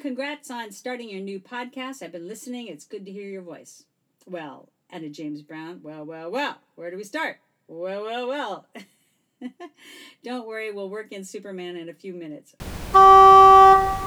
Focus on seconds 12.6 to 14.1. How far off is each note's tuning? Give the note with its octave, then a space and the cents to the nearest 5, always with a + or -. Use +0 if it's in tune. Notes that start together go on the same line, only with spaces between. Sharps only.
G4 -25